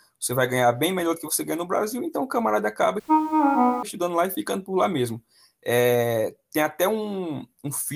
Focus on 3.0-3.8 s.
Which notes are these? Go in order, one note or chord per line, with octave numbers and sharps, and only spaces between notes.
D#4
D#4
C#4
B3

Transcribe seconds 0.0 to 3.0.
você vai ganhar bem melhor do que você ganha no Brasil, então o camarada acaba